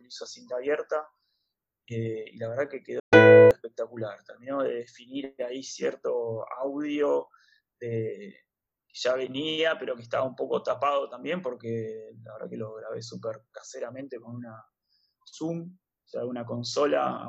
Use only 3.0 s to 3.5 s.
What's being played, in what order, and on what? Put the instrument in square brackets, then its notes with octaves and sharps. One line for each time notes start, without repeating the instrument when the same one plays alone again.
[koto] A2 B4